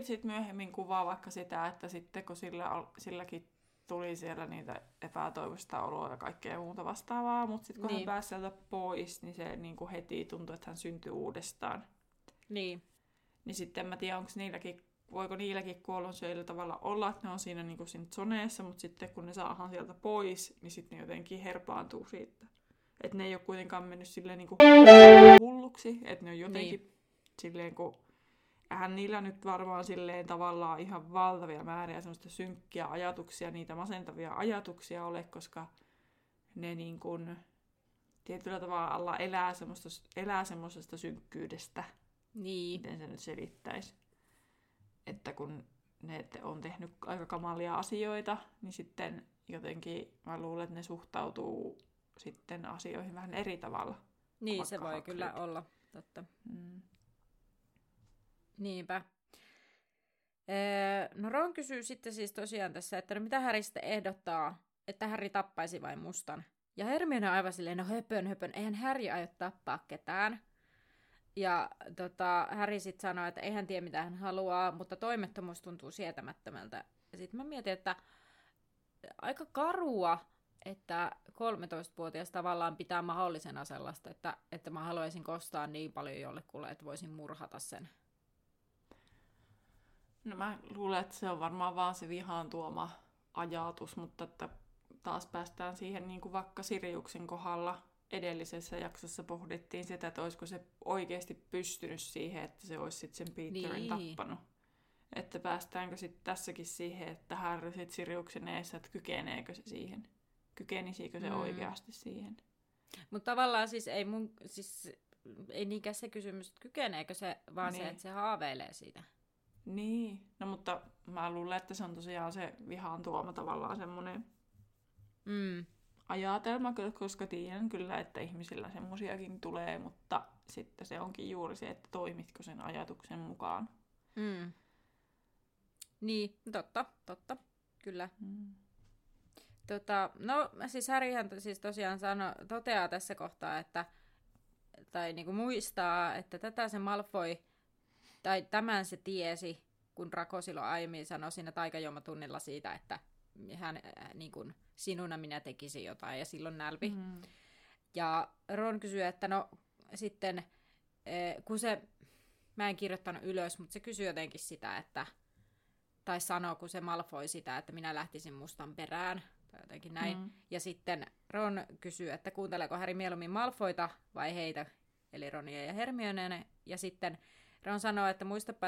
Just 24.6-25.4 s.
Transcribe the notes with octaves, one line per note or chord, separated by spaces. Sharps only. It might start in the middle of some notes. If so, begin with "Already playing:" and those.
Already playing: D4
A3 G4 E5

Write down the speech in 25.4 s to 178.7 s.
hulluksi, että ne on jotenkin niin. Silleen, kun eihän niillä nyt varmaan silleen tavallaan ihan valtavia määriä semmoista synkkiä ajatuksia, niitä masentavia ajatuksia ole, koska ne niin kuin tietyllä tavalla elää, semmoista, elää semmoisesta synkkyydestä. Niin. Miten se nyt selittäisi. Että kun ne on tehnyt aika kamalia asioita, niin sitten jotenkin mä luulen, että ne suhtautuu sitten asioihin vähän eri tavalla. Niin, se voi Hagrid. kyllä olla, totta. Mm. Niinpä. no Ron kysyy sitten siis tosiaan tässä, että no mitä Harry sitten ehdottaa, että Harry tappaisi vain mustan. Ja Hermione on aivan silleen, no höpön höpön, eihän Harry aio tappaa ketään. Ja tota, Harry sitten sanoi, että eihän tiedä mitä hän haluaa, mutta toimettomuus tuntuu sietämättömältä. Ja sitten mä mietin, että aika karua, että 13-vuotias tavallaan pitää mahdollisena sellaista, että, että mä haluaisin kostaa niin paljon jollekulle, että voisin murhata sen. No mä luulen, että se on varmaan vaan se vihaan tuoma ajatus, mutta että taas päästään siihen niin kuin vaikka Siriuksen kohdalla, edellisessä jaksossa pohdittiin sitä, että olisiko se oikeasti pystynyt siihen, että se olisi sitten sen Peterin niin. tappanut. Että päästäänkö sitten tässäkin siihen, että Harry sitten Siriuksen eessä, että kykeneekö se siihen. Kykenisikö se mm. oikeasti siihen. Mutta tavallaan siis ei, mun, siis ei niinkään se kysymys, että kykeneekö se, vaan niin. se, että se haaveilee siitä. Niin, no mutta mä luulen, että se on tosiaan se vihaan tuoma tavallaan semmoinen mm ajatelma, koska tiedän kyllä, että ihmisillä semmoisiakin tulee, mutta sitten se onkin juuri se, että toimitko sen ajatuksen mukaan. Mm. Niin, totta, totta, kyllä. Mm. Tota, no siis Härihän siis tosiaan sano, toteaa tässä kohtaa, että tai niinku muistaa, että tätä se Malfoy tai tämän se tiesi, kun Rako silloin aiemmin sanoi siinä taikajomatunnilla siitä, että hän äh, niin kuin, sinuna minä tekisin jotain, ja silloin nälvi. Mm. Ja Ron kysyy, että no sitten, äh, kun se, mä en kirjoittanut ylös, mutta se kysyy jotenkin sitä, että, tai sanoo, kun se malfoi sitä, että minä lähtisin mustan perään, tai jotenkin näin. Mm. Ja sitten Ron kysyy, että kuunteleeko Harry mieluummin Malfoita vai heitä, eli Ronia ja Hermione. Ja sitten Ron sanoo, että muistapa,